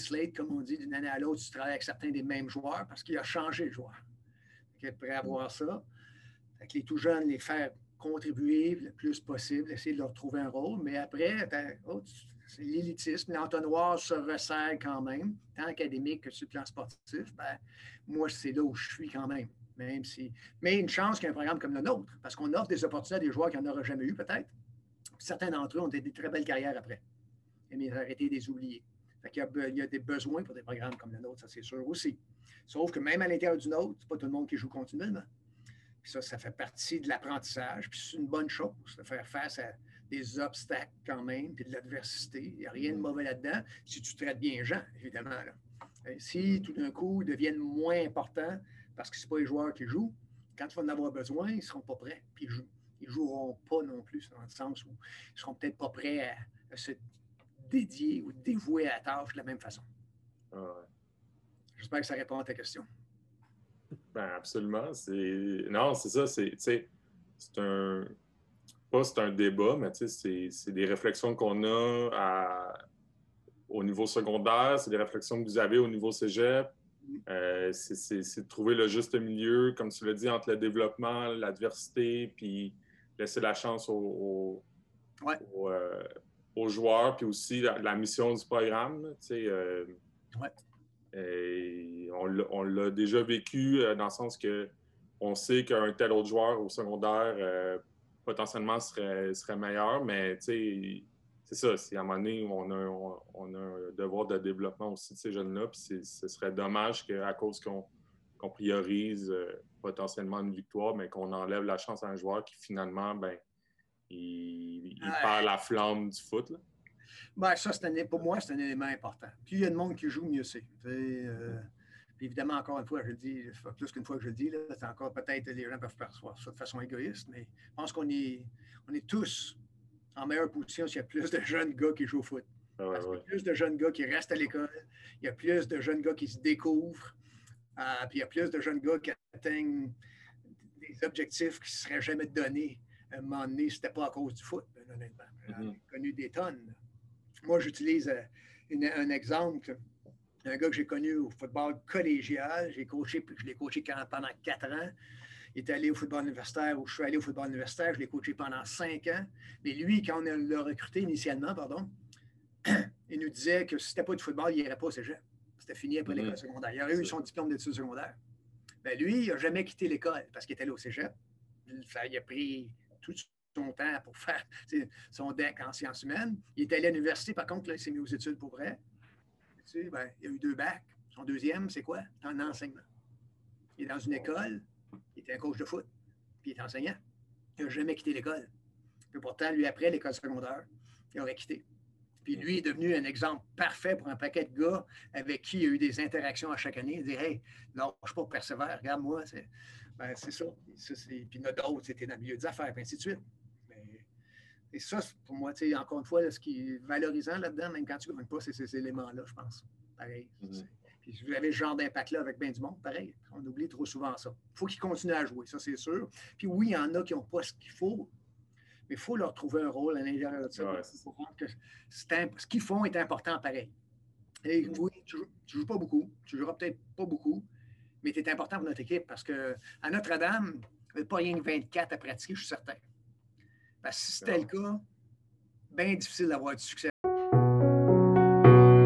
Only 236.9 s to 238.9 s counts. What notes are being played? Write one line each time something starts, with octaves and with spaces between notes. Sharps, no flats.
F#4
B2
C#4
F#3
F#4
B2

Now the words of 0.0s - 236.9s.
slate, comme on dit, d'une année à l'autre, tu travailles avec certains des mêmes joueurs parce qu'il a changé le joueur. Fait être prêt à voir ça. Les tout jeunes, les faire contribuer le plus possible, essayer de leur trouver un rôle, mais après, t'as- oh, l'élitisme, l'entonnoir se resserre quand même, tant académique que sur le plan sportif. Ben, moi, c'est là où je suis quand même. Même si. Mais une chance qu'il programme comme le nôtre, parce qu'on offre des opportunités à des joueurs qui n'en auraient jamais eu, peut-être. Certains d'entre eux ont des très belles carrières après. Et arrêté de les oublier. a, il y a des besoins pour des programmes comme le nôtre, ça c'est sûr aussi. Sauf que même à l'intérieur du nôtre, ce n'est pas tout le monde qui joue continuellement. Ça, ça fait partie de l'apprentissage. Puis c'est une bonne chose de faire face à des obstacles quand même, puis de l'adversité. Il n'y a rien de mauvais là-dedans si tu traites bien les gens, évidemment. Si tout d'un coup, ils deviennent moins importants parce que ce pas les joueurs qui jouent, quand tu vas en avoir besoin, ils ne seront pas prêts, puis ils ne joueront pas non plus, dans le sens où ils ne seront peut-être pas prêts à, se dédier ou dévouer à la tâche de la même façon. Ah J'espère que ça répond à ta question. Ben absolument. C'est... Non, c'est ça. C'est, c'est un. Pas c'est un débat, mais c'est, c'est des réflexions qu'on a à... au niveau secondaire, c'est des réflexions que vous avez au niveau cégep. Euh, c'est, de trouver le juste milieu, comme tu l'as dit, entre le développement, l'adversité, puis laisser la chance aux, euh, aux, joueurs, puis aussi la, mission du programme. Euh, ouais. Et on l'a déjà vécu dans le sens que on sait qu'un tel autre joueur au secondaire potentiellement serait, serait meilleur, mais c'est ça. À un moment donné, on a, on, a, un devoir de développement aussi de ces jeunes-là. Puis ce serait dommage qu'à cause qu'on priorise euh, potentiellement une victoire, mais qu'on enlève la chance à un joueur qui finalement, ben, il, perd la flamme du foot. Là. Ben, ça, pour moi, c'est un élément important. Plus il y a de monde qui joue, mieux c'est. Euh, évidemment, encore une fois, je le dis, plus qu'une fois que je le dis, c'est encore peut-être les gens peuvent percevoir ça de façon égoïste, mais je pense qu'on est, on est tous en meilleure position s'il y a plus de jeunes gars qui jouent au foot. Ah Parce qu'il y a plus de jeunes gars qui restent à l'école, il y a plus de jeunes gars qui se découvrent, euh, puis il y a plus de jeunes gars qui atteignent des objectifs qui ne seraient jamais donnés à un moment donné, ce n'était pas à cause du foot, honnêtement. J'en ai mm-hmm. connu des tonnes. Moi, j'utilise euh, un exemple. Un gars que j'ai connu au football collégial. J'ai coaché, je l'ai coaché pendant quatre ans. Il est allé au football universitaire, ou je suis allé au football universitaire, je l'ai coaché pendant cinq ans. Mais lui, quand on l'a recruté initialement, pardon, il nous disait que si c'était pas du football, il n'irait pas au cégep. C'était fini après l'école mhm. secondaire. Il aurait eu son diplôme d'études secondaires. Ben lui, il n'a jamais quitté l'école parce qu'il était allé au cégep. Il a pris tout son temps pour faire son deck en sciences humaines. Il est allé à l'université, par contre, là, il s'est mis aux études pour vrai. Tu sais, ben, il a eu deux bacs. Son deuxième, c'est quoi? En enseignement. Il est dans une école, il était un coach de foot, puis il est enseignant. Il n'a jamais quitté l'école. Puis pourtant, lui, après l'école secondaire, il aurait quitté. Puis lui est devenu un exemple parfait pour un paquet de gars avec qui il a eu des interactions à chaque année. Il dit Hey, non, je ne suis pas persévère, regarde-moi. C'est ben, ça. Puis il y en a d'autres, c'était dans le milieu des affaires, puis ainsi de suite. Et ça, pour moi, encore une fois, ce qui est valorisant là-dedans, même quand tu ne gagnes pas, c'est ces éléments-là, je pense. Pareil. Mm-hmm. Puis vous avez ce genre d'impact-là avec bien du monde, pareil. On oublie trop souvent ça. Il faut qu'ils continuent à jouer, ça c'est sûr. Puis oui, il y en a qui n'ont pas ce qu'il faut, mais il faut leur trouver un rôle à l'intérieur de ça. que ce qu'ils font est important pareil. Et mm-hmm. oui, tu ne joues, pas beaucoup, tu ne joueras peut-être pas beaucoup, mais tu es important pour notre équipe parce qu'à Notre-Dame, il n'y a pas rien que 24 à pratiquer, je suis certain. Parce que si c'était le cas, bien difficile d'avoir du succès